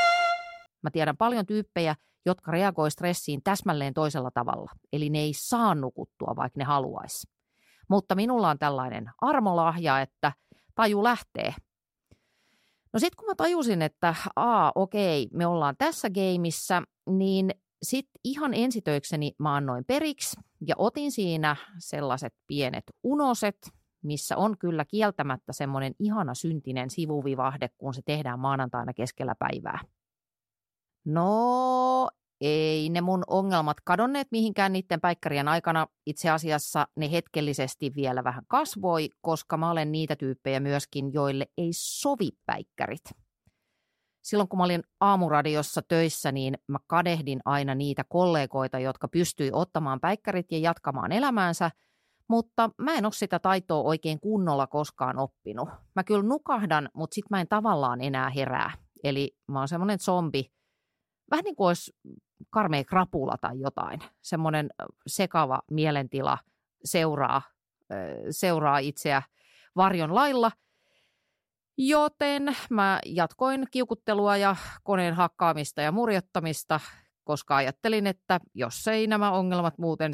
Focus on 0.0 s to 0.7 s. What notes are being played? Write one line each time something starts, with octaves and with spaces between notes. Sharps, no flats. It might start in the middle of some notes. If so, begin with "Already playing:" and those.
Already playing: F5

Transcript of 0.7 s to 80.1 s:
Mä tiedän paljon tyyppejä, jotka reagoi stressiin täsmälleen toisella tavalla. Eli ne ei saa nukuttua, vaikka ne haluaisi. Mutta minulla on tällainen armolahja, että taju lähtee. No sitten kun mä tajusin, että aa okei, me ollaan tässä gameissa, niin sitten ihan ensitöikseni mä annoin periksi ja otin siinä sellaiset pienet unoset, missä on kyllä kieltämättä semmoinen ihana syntinen sivuvivahde, kun se tehdään maanantaina keskellä päivää. No, ei ne mun ongelmat kadonneet mihinkään niiden päikkärien aikana. Itse asiassa ne hetkellisesti vielä vähän kasvoi, koska mä olen niitä tyyppejä myöskin, joille ei sovi päikkärit. Silloin kun mä olin aamuradiossa töissä, niin mä kadehdin aina niitä kollegoita, jotka pystyi ottamaan päikkärit ja jatkamaan elämäänsä, mutta mä en ole sitä taitoa oikein kunnolla koskaan oppinut. Mä kyllä nukahdan, mutta sit mä en tavallaan enää herää. Eli mä oon semmoinen zombi, vähän niin kuin olisi karmea krapula tai jotain. Semmoinen sekava mielentila seuraa, seuraa itseä varjon lailla. Joten mä jatkoin kiukuttelua ja koneen hakkaamista ja murjottamista, koska ajattelin, että jos ei nämä ongelmat muuten